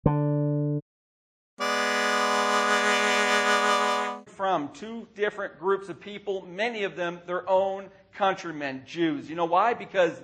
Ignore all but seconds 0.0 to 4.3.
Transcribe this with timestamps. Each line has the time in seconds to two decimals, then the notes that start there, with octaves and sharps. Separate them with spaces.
0.06 D3
1.61 G#3 B3 D5